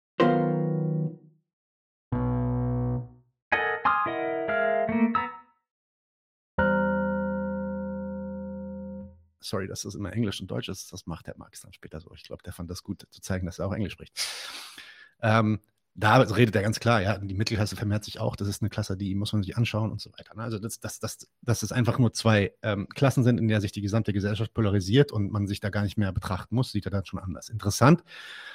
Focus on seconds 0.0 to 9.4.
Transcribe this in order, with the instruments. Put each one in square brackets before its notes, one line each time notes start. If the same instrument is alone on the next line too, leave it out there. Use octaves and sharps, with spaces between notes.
[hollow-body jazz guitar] D#3 F#3 B3 F4 A#4 C5
[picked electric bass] B1 B2
[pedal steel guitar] A4 A#4 D#5 F#5 G#5
G#5 C6 D6 D#6 F6
E4 A#4 D#5 F#5
G#3 A#4 E5 F5 F6
A3 A#3
B3 A#5 E6
[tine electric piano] E2 G3 C5 A#5 F6 F#6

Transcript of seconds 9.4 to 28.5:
Sorry, dass das immer Englisch und Deutsch ist, das macht der Marx dann später so. Ich glaube, der fand das gut zu zeigen, dass er auch Englisch spricht. Ähm, da redet er ganz klar, ja, die Mittelklasse vermehrt sich auch, das ist eine Klasse, die muss man sich anschauen und so weiter. Ne? Also, dass das, das, das es einfach nur zwei ähm, Klassen sind, in der sich die gesamte Gesellschaft polarisiert und man sich da gar nicht mehr betrachten muss, sieht er dann schon anders. Interessant